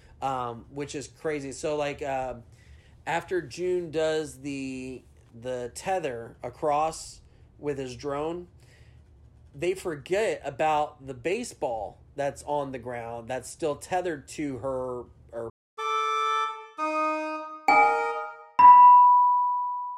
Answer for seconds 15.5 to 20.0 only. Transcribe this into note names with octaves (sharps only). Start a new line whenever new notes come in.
A4 D6
D#4 D#6
A#4 D#5 G#5
B5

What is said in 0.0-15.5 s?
um, which is crazy. So like uh, after June does the the tether across with his drone, they forget about the baseball that's on the ground that's still tethered to her her